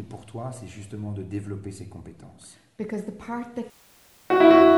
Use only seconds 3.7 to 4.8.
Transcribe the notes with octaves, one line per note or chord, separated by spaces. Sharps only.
F#4
E4
F#4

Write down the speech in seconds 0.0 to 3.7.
pour toi, c'est justement de développer ces compétences. Because the part that